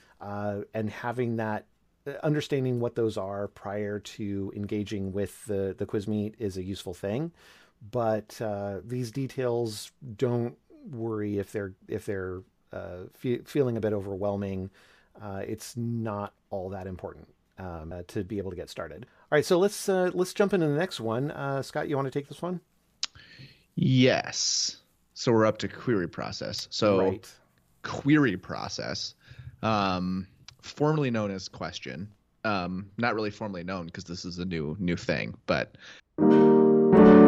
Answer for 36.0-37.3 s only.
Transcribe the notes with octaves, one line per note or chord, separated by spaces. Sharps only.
D#3 G3 A#3
F#3 A3 D4